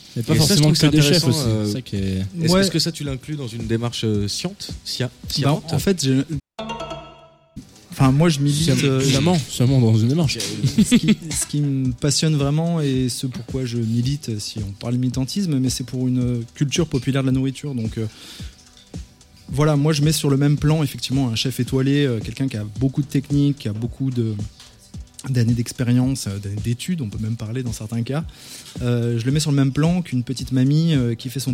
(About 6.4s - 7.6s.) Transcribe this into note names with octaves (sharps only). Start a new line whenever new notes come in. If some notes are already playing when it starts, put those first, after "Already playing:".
A3
A#4
E4
E4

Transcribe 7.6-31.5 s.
enfin moi je milite. Euh, Évidemment, seulement dans une démarche. ce, qui, ce qui me passionne vraiment et ce pourquoi je milite, si on parle militantisme, mais c'est pour une culture populaire de la nourriture. Donc euh, voilà, moi je mets sur le même plan effectivement un chef étoilé, euh, quelqu'un qui a beaucoup de techniques, qui a beaucoup de d'années d'expérience, euh, d'années d'études, on peut même parler dans certains cas. Euh, je le mets sur le même plan qu'une petite mamie euh, qui fait son